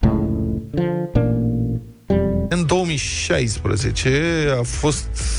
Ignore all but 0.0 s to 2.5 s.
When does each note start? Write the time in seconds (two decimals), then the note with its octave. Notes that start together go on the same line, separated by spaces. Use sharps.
0.03 F1 C#2 A2 G#3
0.74 D3 F3
1.15 A1 A#2 A#3 D4
2.10 E1 F2 G3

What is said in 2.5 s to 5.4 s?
În 2016 a fost